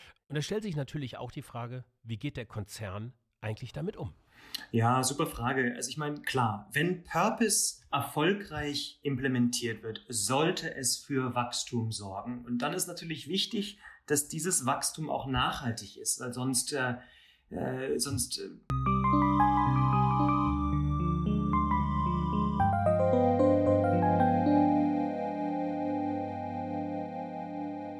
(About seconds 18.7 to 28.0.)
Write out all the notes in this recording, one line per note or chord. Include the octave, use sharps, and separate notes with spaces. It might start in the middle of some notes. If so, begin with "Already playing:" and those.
Already playing: C2 C3 D#6
G3 D6
C6
D4
B5
C2 G#5
B5
C3
D6
G3 D#6
D6
D4
D6
D2
D3
F3
G#3
D2 C6
B5
D3
F3
G#3
G2 G5
F5
F3 D#5
C5
B3 B4
D4 C5
G2 C5
F5
F3
G#5
B3 G5
D4